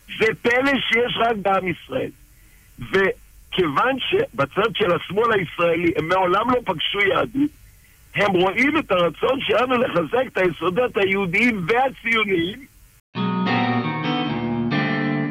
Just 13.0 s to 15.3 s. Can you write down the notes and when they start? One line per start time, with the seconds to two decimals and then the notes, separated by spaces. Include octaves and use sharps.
13.15 B2 F#3 G#3
13.46 A#2 B3 C4 F#4 G4 A#4
13.84 D#3
14.04 D3 D#3 B3
14.26 D2 A#2
14.71 D3 G3 A3 A#3 C4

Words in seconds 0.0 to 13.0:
זה פלא שיש רק בעם ישראל. וכיוון שבצד של השמאל הישראלי הם מעולם לא פגשו יהדות, הם רואים את הרצון שלנו לחזק את היסודות היהודיים והציוניים